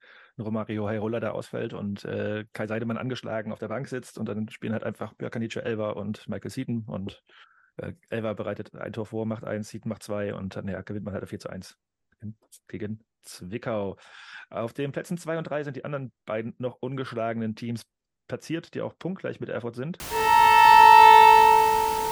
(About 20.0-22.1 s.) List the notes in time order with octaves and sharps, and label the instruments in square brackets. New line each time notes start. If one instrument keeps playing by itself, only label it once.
[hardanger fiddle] A4 A#5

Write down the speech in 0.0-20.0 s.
Romario Heirola da ausfällt und äh, Kai Seidemann angeschlagen auf der Bank sitzt und dann spielen halt einfach Björkanice Elva und Michael Seaton und äh, Elva bereitet ein Tor vor, macht eins, Seaton macht zwei und dann ja, gewinnt man halt 4 zu 1 gegen Zwickau. Auf den Plätzen zwei und drei sind die anderen beiden noch ungeschlagenen Teams platziert, die auch punktgleich mit Erfurt sind.